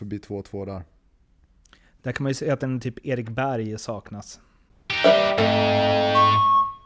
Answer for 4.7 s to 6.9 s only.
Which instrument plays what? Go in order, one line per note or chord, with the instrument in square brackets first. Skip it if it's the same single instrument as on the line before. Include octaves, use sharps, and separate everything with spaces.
[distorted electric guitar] D#4 G4
[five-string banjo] G3 B4 E5
[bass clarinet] F2 [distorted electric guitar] G#2 [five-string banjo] A3
[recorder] C#6